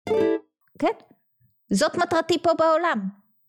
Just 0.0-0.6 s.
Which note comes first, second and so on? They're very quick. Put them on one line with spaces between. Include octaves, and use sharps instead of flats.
F5 A4 D5 G4 E4